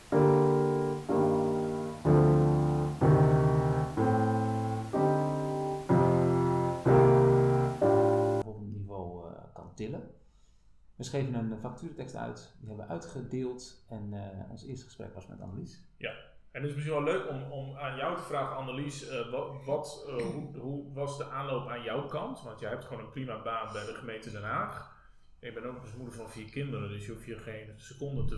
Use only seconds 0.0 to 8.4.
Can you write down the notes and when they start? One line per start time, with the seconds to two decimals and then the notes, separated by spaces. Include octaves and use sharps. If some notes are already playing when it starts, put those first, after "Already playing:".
0.12 D3 G3 A#3
1.09 G2 D#3 G3 A#3
2.05 D2 D3 F3 A3 C4
3.01 D2 C3 D#3
3.97 A2 A3 C4
4.93 D3 G3 C4 D#4 G4
5.89 F2 C3 F3
6.85 C2 C3 D#3 G3 A#3
7.81 A2 G3 D4 F4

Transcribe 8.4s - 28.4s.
volgend niveau eh, kan tillen. We schreven een factuurtekst uit, die hebben we uitgedeeld en eh, ons eerste gesprek was met Annelies. En het is misschien wel leuk om, om aan jou te vragen, Annelies, eh, wat, eh, hoe, hoe was de aanloop aan jouw kant? Want jij hebt gewoon een prima baan bij de gemeente Den Haag. Je bent ook eens moeder van vier kinderen, dus je hoeft je geen seconde te